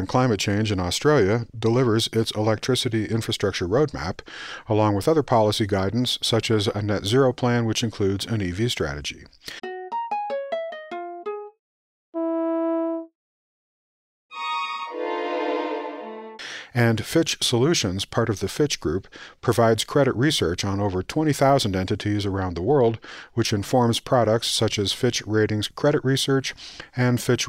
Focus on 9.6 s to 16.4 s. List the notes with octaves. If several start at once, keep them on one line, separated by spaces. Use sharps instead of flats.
F#4
A#5
G#5
C#5
E5
D#5
F4
G#4
E4
A#5 C#6 D#6
D4 D#4 F4 A4 B4
A3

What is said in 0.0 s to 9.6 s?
and Climate Change in Australia delivers its electricity infrastructure roadmap, along with other policy guidance such as a net zero plan which includes an EV strategy.